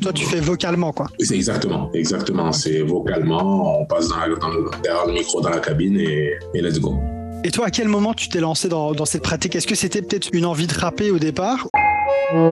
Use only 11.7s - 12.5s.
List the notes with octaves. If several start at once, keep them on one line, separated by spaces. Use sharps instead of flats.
G#5 C7 D#7
C#5
E3